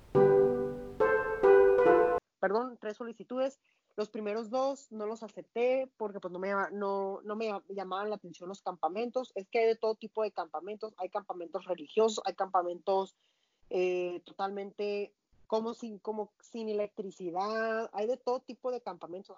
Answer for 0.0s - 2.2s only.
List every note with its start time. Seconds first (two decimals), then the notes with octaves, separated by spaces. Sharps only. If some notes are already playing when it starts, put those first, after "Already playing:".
0.15 D3 G3 B3 G4 B4
1.00 A4 C5
1.43 G4 B4
1.78 B4
1.86 F4 A4